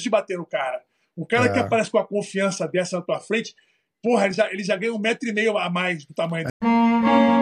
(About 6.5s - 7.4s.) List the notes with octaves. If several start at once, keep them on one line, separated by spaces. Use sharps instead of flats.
A#3
A#3 C#4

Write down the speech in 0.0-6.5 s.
de bater no cara. O cara é. que aparece com a confiança dessa na tua frente, porra, ele já, ele já ganha um metro e meio a mais do tamanho é